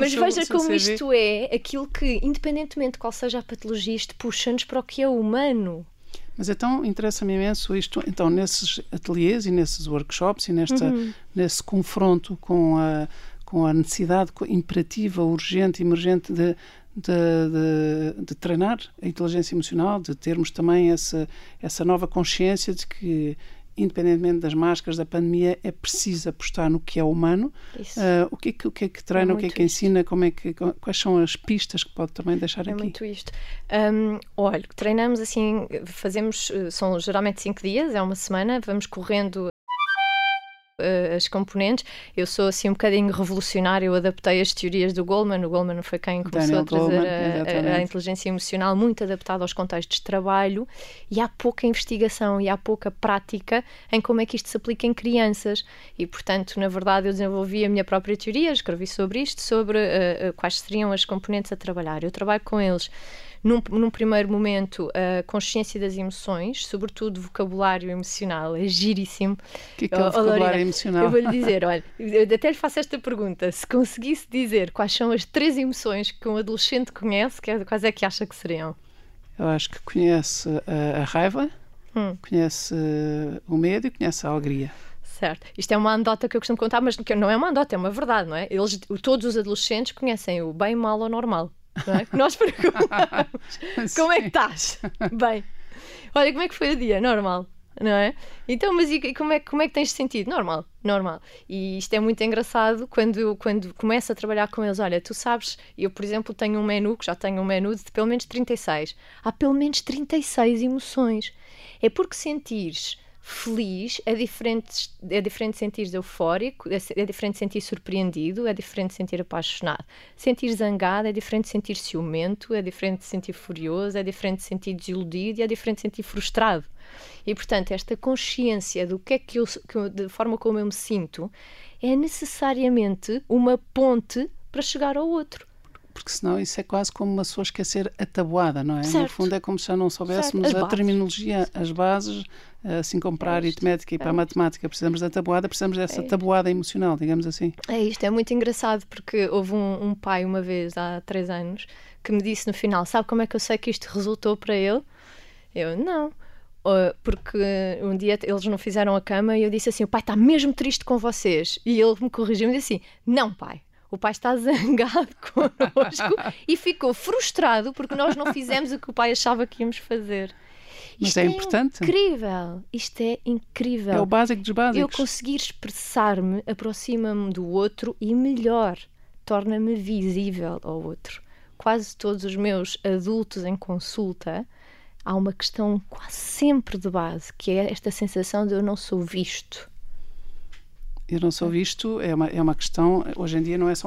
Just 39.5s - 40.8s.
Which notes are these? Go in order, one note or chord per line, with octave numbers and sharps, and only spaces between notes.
B5
D6
G6
G5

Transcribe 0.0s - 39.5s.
Mas seu- veja seu como CV. isto é aquilo que, independentemente de qual seja a patologia, isto puxa-nos para o que é humano. Mas então interessa-me imenso isto, então nesses ateliês e nesses workshops e nesta, Uhum. nesse confronto com a, com a necessidade imperativa, urgente, emergente de, de, de, de treinar a inteligência emocional, de termos também essa, essa nova consciência de que independentemente das máscaras da pandemia, é preciso apostar no que é humano. Uh, o, que é que, o que é que treina, É o que é que isto. ensina, como é que, quais são as pistas que pode também deixar É aqui? muito isto. Um, olha, treinamos assim, fazemos, eh, são geralmente cinco dias, é uma semana, vamos correndo